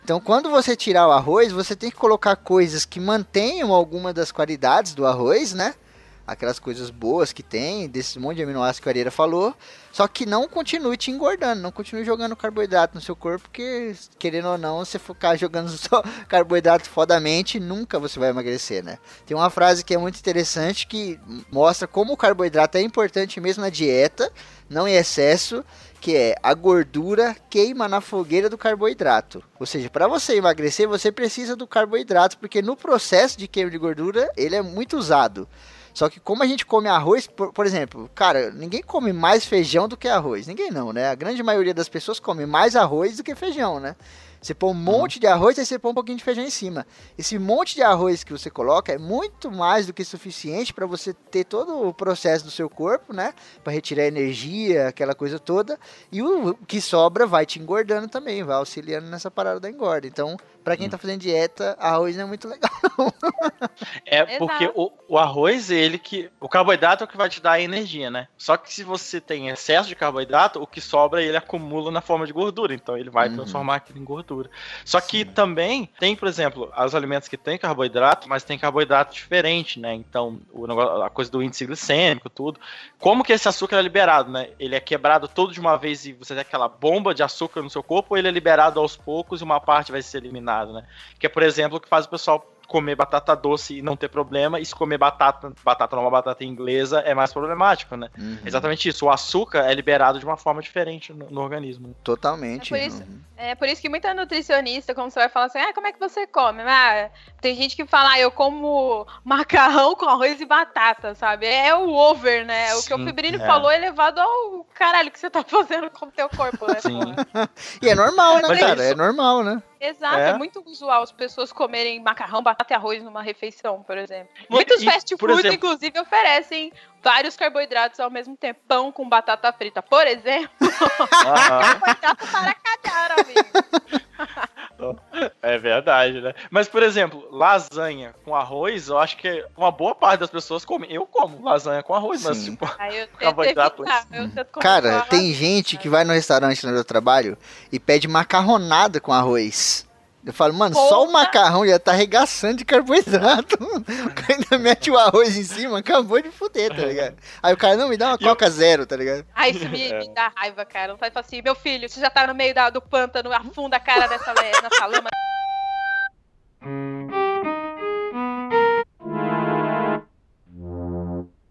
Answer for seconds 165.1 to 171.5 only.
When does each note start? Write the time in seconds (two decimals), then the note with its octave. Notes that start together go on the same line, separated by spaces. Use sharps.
165.13 G5
166.63 C#3
167.11 G4
167.44 D#4
167.78 G#4
168.14 B3
168.51 A#4
169.02 D#3 G#3 A3 E4 F4
170.48 F2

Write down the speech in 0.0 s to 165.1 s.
Então quando você tirar o arroz, você tem que colocar coisas que mantenham alguma das qualidades do arroz, né? Aquelas coisas boas que tem, desses monte de aminoácidos que a Areira falou. Só que não continue te engordando, não continue jogando carboidrato no seu corpo, porque, querendo ou não, se ficar jogando só carboidrato fodamente, nunca você vai emagrecer, né? Tem uma frase que é muito interessante que mostra como o carboidrato é importante mesmo na dieta, não em excesso, que é a gordura queima na fogueira do carboidrato. Ou seja, para você emagrecer, você precisa do carboidrato, porque no processo de queima de gordura, ele é muito usado. Só que como a gente come arroz, por, por exemplo, cara, ninguém come mais feijão do que arroz. Ninguém não, né? A grande maioria das pessoas come mais arroz do que feijão, né? Você põe um monte de arroz, aí você põe um pouquinho de feijão em cima. Esse monte de arroz que você coloca é muito mais do que suficiente para você ter todo o processo do seu corpo, né? Para retirar energia, aquela coisa toda. E o que sobra vai te engordando também, vai auxiliando nessa parada da engorda. Então, para quem tá fazendo dieta, arroz não é muito legal, não. É Exato. porque o, o arroz, ele que. O carboidrato é o que vai te dar energia, né? Só que se você tem excesso de carboidrato, o que sobra ele acumula na forma de gordura. Então ele vai Uhum. transformar aquilo em gordura. Só que também tem, por exemplo, os alimentos que têm carboidrato, mas tem carboidrato diferente, né? Então, o negócio- a coisa do índice glicêmico, tudo. Como que esse açúcar é liberado, né? Ele é quebrado todo de uma vez e você tem aquela bomba de açúcar no seu corpo, ou ele é liberado aos poucos e uma parte vai ser eliminada, né? Que é, por exemplo, o que faz o pessoal comer batata doce e não ter problema, e se comer batata, batata não, batata inglesa é mais problemático, né? Uhum. Exatamente isso. O açúcar é liberado de uma forma diferente no, no organismo. Totalmente. É por isso- uhum. É por isso que muita nutricionista, como você vai falar assim, ah, como é que você come? Ah, tem gente que fala, ah, eu como macarrão com arroz e batata, sabe? É o over, né? o que o Sim, Fibrino é. falou é levado ao caralho que você tá fazendo com o teu corpo, né? Sim. E é normal, né, Mas é cara? É isso. normal, né? Exato, é. É. muito usual as pessoas comerem macarrão, batata e arroz numa refeição, por exemplo. Muitos E, fast foods, inclusive, oferecem vários carboidratos ao mesmo tempo. Pão com batata frita, por exemplo, Aham. carboidrato para cagar, amigo. É verdade, né? Mas, por exemplo, lasanha com arroz, eu acho que uma boa parte das pessoas comem. Eu como lasanha com arroz, mas, Sim. tipo, Aí eu tento Carboidrato. evitar, eu Cara, tem gente que vai no restaurante no meu trabalho e pede macarronada com arroz. Eu falo, mano, só o Porra. macarrão já tá arregaçando de carboidrato. O cara ainda mete o arroz em cima, acabou de fuder, tá ligado? Aí o cara, não, me dá uma E eu- coca zero, tá ligado? Ah, isso me, É. me dá raiva, cara. Não faz assim, meu filho, você já tá no meio da- do pântano, afunda a cara nessa, le- nessa lama.